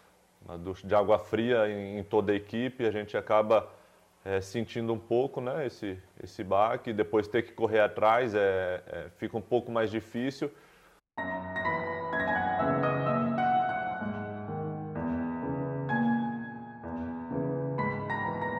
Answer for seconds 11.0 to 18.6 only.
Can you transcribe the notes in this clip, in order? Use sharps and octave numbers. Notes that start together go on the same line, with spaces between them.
F#2 A#5 A#6
A#6
E3 B5 B6
F#2 G#6
A#6
G#5 G#6
F#5 F#6
C#3 E3 E5 E6
D#5 D#6
A#2 E5 E6
F#5 F#6
F#5 F#6
G#2
D#3
E2
C#3 E3
A#2 G#5 G#6
E2
C#3 E3
G#2 B5 B6
A#5 A#6
E3
A#5 A#6